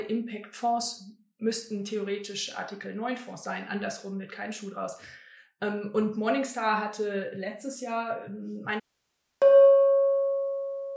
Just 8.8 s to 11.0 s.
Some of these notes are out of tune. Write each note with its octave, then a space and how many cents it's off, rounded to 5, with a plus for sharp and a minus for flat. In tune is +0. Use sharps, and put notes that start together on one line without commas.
C#5 -10